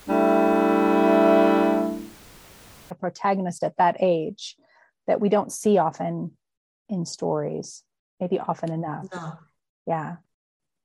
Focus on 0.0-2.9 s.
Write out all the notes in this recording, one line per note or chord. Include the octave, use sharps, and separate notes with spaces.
G3 A3 D4 E4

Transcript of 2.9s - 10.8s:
a protagonist at that age that we don't see often in stories, maybe often enough. No. Yeah.